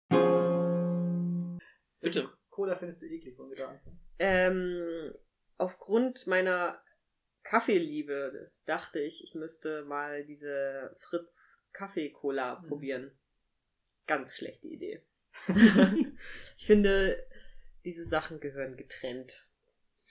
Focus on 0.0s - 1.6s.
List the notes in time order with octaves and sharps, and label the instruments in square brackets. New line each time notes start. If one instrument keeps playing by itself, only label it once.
[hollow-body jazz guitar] F3 C#4 F4 G#4 C5